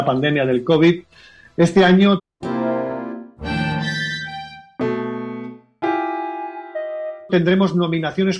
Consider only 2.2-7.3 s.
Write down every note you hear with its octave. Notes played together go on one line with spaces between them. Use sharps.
C3 A#3 C4 D4 E4 F4 G4
D#2 A2 F3 D4 G5 A5
G6 A6 B6
G5
B2 A3
E4 F4 G4 G#5
D#5